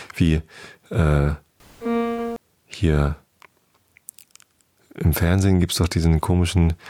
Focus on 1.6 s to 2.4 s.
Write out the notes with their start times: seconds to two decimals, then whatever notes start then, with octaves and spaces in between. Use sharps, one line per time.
1.82 A#3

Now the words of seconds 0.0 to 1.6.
wie äh,